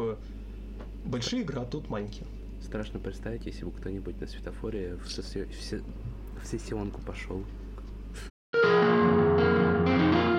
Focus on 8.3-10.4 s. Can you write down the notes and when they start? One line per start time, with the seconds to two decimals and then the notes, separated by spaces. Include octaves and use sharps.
8.54 A#4
8.63 F3 G#4
8.82 A#3
9.00 F2
9.19 F2
9.38 A#3
9.56 F2
9.75 F2
9.86 C4
9.93 F2
9.99 D#4
10.12 A#3 F4